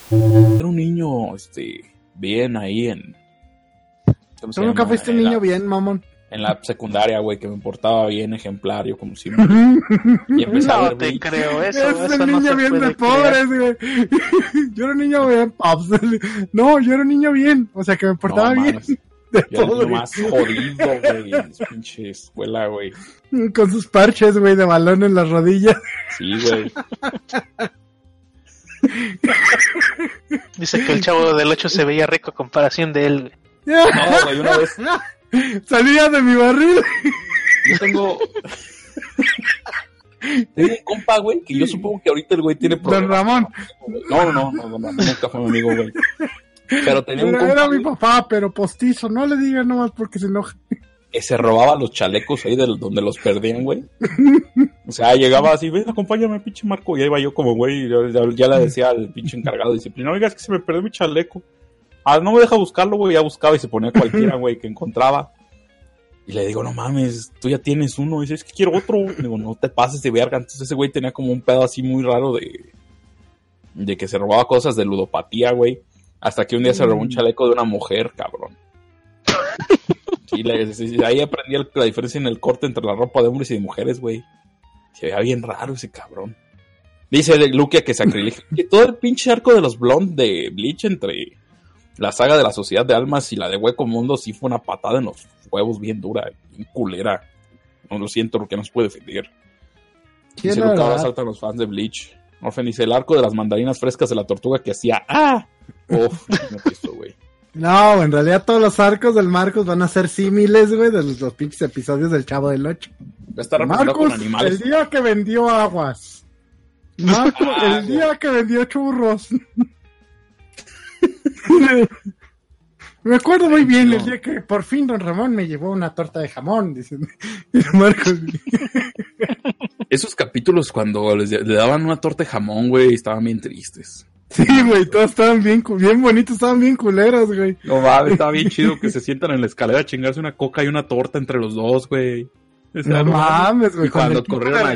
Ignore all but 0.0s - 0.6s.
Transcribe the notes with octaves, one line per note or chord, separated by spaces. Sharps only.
A2
A2
A2